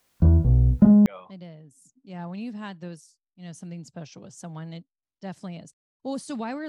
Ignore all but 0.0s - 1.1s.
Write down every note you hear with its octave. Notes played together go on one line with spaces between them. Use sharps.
E2
B1
G#3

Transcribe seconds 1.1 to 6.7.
go. It is. Yeah. When you've had those, you know, something special with someone, it definitely is. Well, so why we're